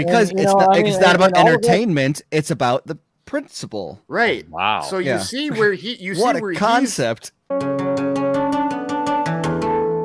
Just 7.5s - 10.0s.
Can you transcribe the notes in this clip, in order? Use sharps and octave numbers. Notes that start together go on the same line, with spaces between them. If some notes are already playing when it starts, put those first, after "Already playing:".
Already playing: F#3 C#4
C#3
F#3
C#3
C#4
D4
D4
B3
D4
D4
E3
E2
A3